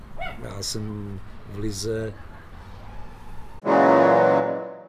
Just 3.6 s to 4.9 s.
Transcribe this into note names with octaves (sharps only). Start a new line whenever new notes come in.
A#2 C#3 E3 F#3 G#3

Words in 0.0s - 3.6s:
Já jsem v Lize,